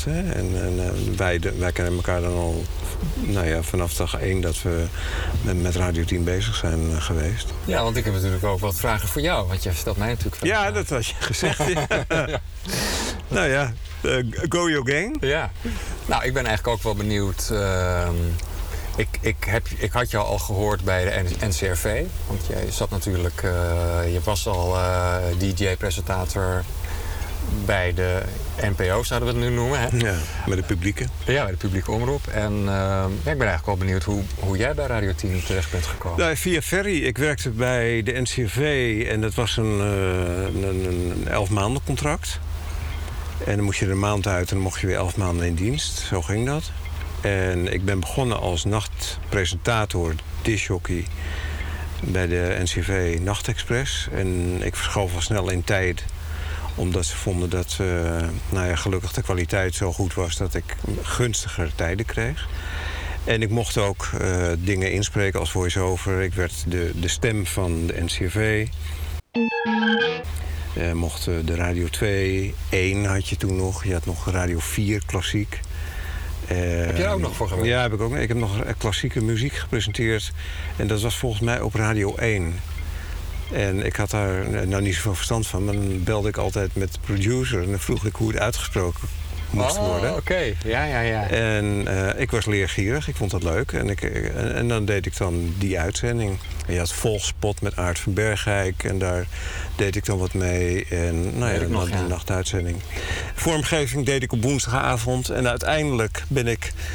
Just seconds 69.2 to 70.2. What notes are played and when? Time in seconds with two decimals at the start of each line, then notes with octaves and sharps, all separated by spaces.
69.36 A#3 A5
69.51 A#4 G#5
69.66 A3
69.81 G#5 G6
70.00 E2 B3